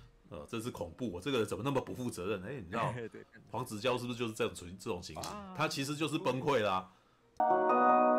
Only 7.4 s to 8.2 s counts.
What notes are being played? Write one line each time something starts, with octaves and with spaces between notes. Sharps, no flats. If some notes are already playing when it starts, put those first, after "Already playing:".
Already playing: A#3 D#4 F#5
F#3
B3 D#5
D#4